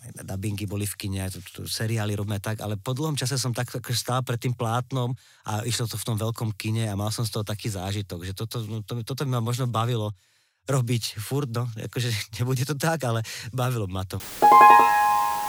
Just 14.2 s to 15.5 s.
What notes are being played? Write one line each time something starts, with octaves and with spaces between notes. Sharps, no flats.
G#5
C6
G#5
A#5
E6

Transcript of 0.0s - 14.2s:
dubbingy boli v kine, aj to, to, seriály robíme tak, ale po dlhom čase som tak akože stál pred tým plátnom a išlo to v tom veľkom kine a mal som z toho taký zážitok, že toto, no, to, toto by ma možno bavilo robiť furt, no, akože nebude to tak, ale bavilo ma to.